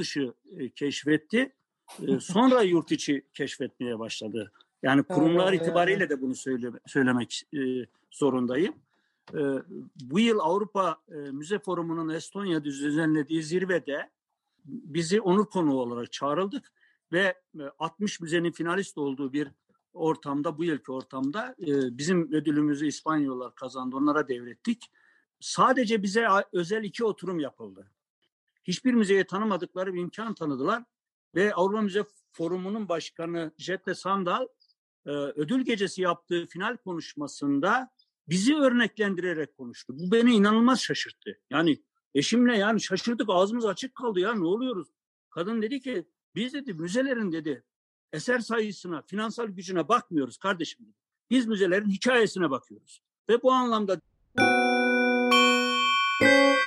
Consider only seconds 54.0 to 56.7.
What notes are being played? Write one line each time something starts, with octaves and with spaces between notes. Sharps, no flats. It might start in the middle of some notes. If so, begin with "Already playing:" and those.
B3 C4 F#4 F#6 D7
C#6 D7 G7
C#4 C5 G6 B6 C7